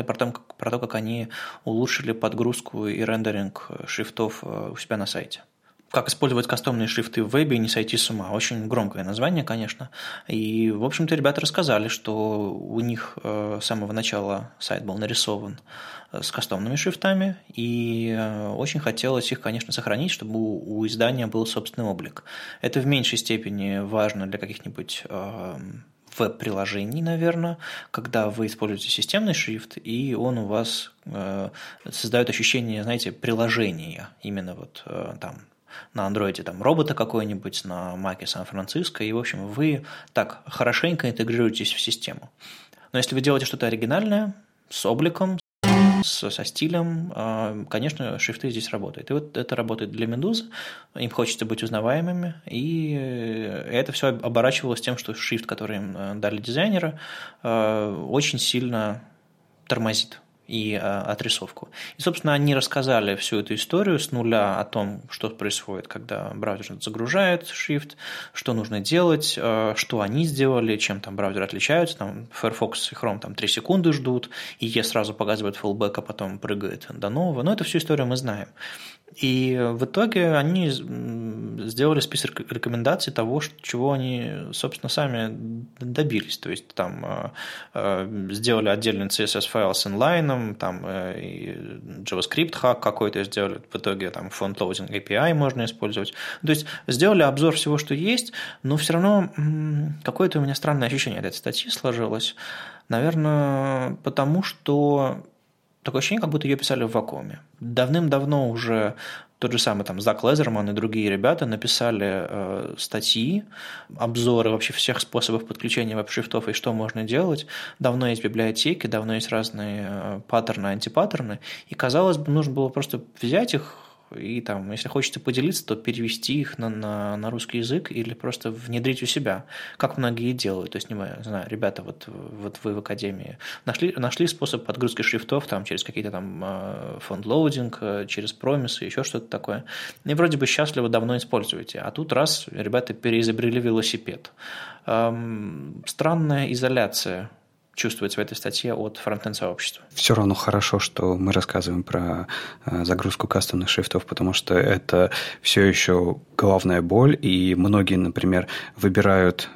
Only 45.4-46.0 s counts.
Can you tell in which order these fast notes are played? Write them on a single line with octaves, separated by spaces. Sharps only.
G3 F4 F#4